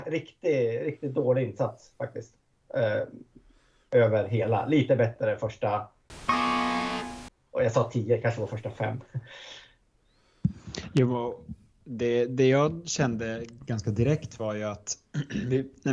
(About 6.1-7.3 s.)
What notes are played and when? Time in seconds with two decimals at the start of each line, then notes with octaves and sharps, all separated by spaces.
6.29 B3 F4 A4 D#5 G#5 C#6 D6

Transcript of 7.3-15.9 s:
och jag sa tio, kanske var första fem. Jo, det, det jag kände ganska direkt var ju att vi, när